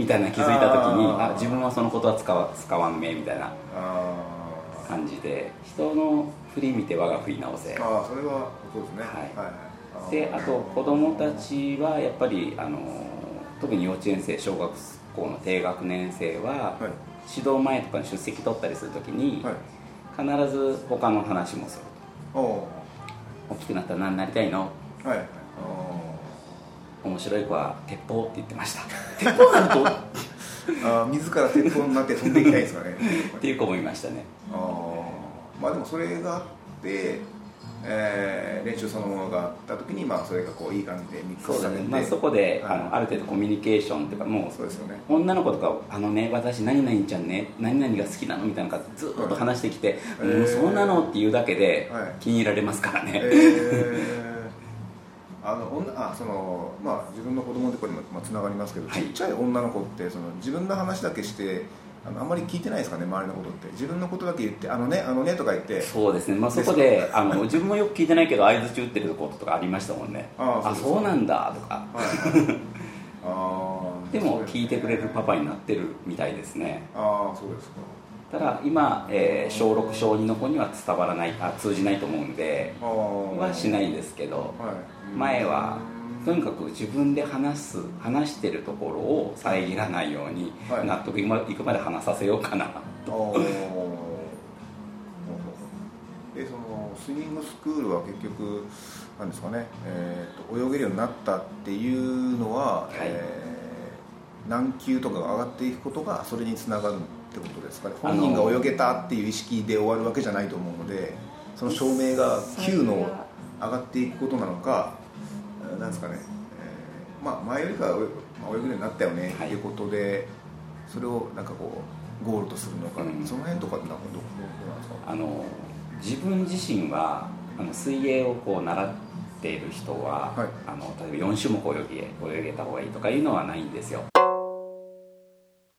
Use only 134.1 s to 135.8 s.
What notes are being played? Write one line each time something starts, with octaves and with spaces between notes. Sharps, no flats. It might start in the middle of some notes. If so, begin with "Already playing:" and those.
F#3 C5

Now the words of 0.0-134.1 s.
みたいな気づいた時にあ自分はそのことは使わ使わんめみたいな。あ感じで。人の振り見て我が振り直せ。ーあーそれはそうですね。はい。はいであと子供たちはやっぱりあの特に幼稚園生小学校の低学年生は、はい。指導前とかに出席取ったりするときに、はい。必ず他の話もすると。大きくなった？ら何になりたいの？ーはい。面白い子は鉄砲って言ってました鉄砲なると？っあー自ら鉄砲になって飛んでいきたいですかね。ていう子もいましたね。あー。まあでもそれがあって、えー練習そのものがあった時にまあそれがこういい感じでミックスされてそね、まあ、そこで、はい。あのある程度コミュニケーションというかもうそうですよね女の子とか「あのね私何々ちゃんね何々が好きなの?」みたいなのがずっと話してきて「はい。もうそうなの?」っていうだけではい。気に入られますからね、えー、 あの女あそのまあ自分の子供でこれもまあつながりますけど、はい。ちっちゃい女の子ってその自分の話だけしてあのあんまり聞いてないですかね周りのことって。自分のことだけ言って「あのねあのね」とか言って。そうですね、まあ、そこであの自分もよく聞いてないけど相づち打ってることとかありましたもんね。あああそうなんだとか。はい。あー でも聞いてくれるパパになってるみたいですね。ああそうですか。ただ今、えー小6小2の子には伝わらないあ通じないと思うんではしないですけどはい。前はとにかく自分で話す話してるところを遮らないようにはい。納得いくまで話させようかな。あー。でそのスイミングスクールは結局なんですかね、えーと泳げるようになったっていうのは、い。えー何級とかが上がっていくことがそれにつながるってことですかね。本人が泳げたっていう意識で終わるわけじゃないと思うのでその証明が級の上がっていくことなのかえーなんですかね、えーまあ、前よりかは泳,、まあ、泳げるようになったよね。っていうことで、それをなんかこうゴールとするのか、うん。その辺とかってなんかどどうなんですか？あの自分自身はあの水泳をこう習っている人は、はい。あの例えば4種目泳 げ泳げた方がいいとかいうのはないんですよ。